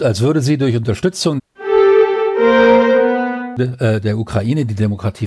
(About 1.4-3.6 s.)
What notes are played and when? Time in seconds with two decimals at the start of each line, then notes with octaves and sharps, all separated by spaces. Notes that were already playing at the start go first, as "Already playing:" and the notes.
1.59 G4 A4
2.36 A#3 A#4 C5
2.94 B3